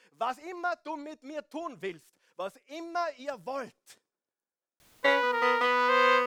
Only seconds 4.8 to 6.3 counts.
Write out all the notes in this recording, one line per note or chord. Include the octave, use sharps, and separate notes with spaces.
C#4 B4
B3
A#4
B3
B3 B4
C5